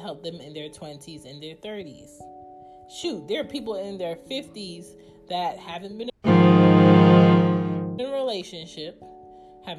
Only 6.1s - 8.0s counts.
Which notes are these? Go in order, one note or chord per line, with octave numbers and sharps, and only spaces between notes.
G#2 D#3 F3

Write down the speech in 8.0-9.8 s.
in a relationship, have